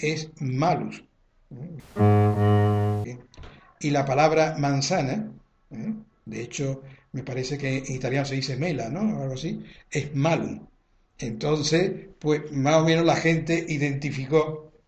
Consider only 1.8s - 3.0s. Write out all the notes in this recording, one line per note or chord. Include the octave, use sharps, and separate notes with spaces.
G#2
G#2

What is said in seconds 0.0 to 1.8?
es malus.